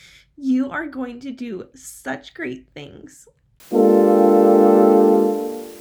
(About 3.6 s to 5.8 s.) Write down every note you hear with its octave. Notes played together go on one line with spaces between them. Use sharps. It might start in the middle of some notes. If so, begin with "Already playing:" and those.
G#3 A#3 D4 F4 G4 A4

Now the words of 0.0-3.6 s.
you are going to do such great things